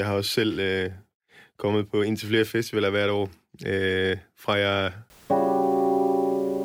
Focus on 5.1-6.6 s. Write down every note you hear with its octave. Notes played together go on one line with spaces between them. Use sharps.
C#3 G3 F#4 G4